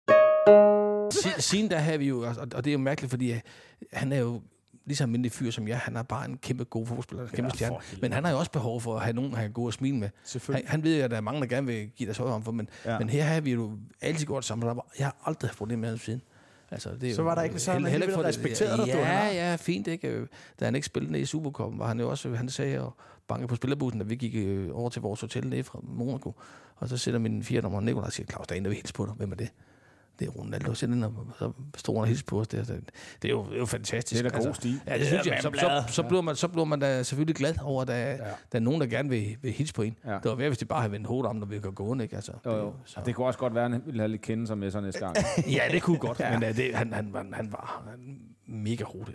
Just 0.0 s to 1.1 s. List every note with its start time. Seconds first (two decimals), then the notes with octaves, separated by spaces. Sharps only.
0.08 C#5 D#5
0.47 G#3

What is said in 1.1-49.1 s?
siden der har vi jo, og og det er jo mærkeligt, fordi øh, han er jo lige så almindelig fyr som jeg. Han er bare en kæmpe god fodboldspiller, en kæmpe stjerne. Men han har jo også behov for at have nogen, han kan gå og smile med. Han, han ved jo, at der er mange, der gerne vil give deres højre om for, men, Ja. ja. men her har vi jo altid gjort sammen. Jeg har aldrig haft problemer med ham siden. Altså, det er Så jo- var der ikke- så alligevel ikke for det- respekteret dig, Ja, han har. ja, fint, ikke? Da han ikke spillede ned i Supercupen, var han jo også, han sagde, og bankede på spillerbussen, da vi gik øh, over til vores hotel nede fra Monaco. Og så sætter min fire nummer Nikolaj og siger, Claus, der er en, der vil hilse på dig. Hvem er det? Det er Ronaldo. Så, den, og så stod han og hilste på os. Det, er- det, det, er jo, det er jo fantastisk. Det er da god stil. Ja, det synes jeg. Så, så, så, bliver man, så bliver man da selvfølgelig glad over, at der, ja. der er nogen, der gerne vil, vil hilse på en. Ja. Det var værd, hvis de bare havde vendt hovedet om, når vi går gående. Ikke? Altså, Jo, det, jo. så. Det kunne også godt være, at han ville have lidt kendelser med sig næste gang. Ja, det kunne godt, ja. men uh, det, han, han, var, han var han, mega hurtig.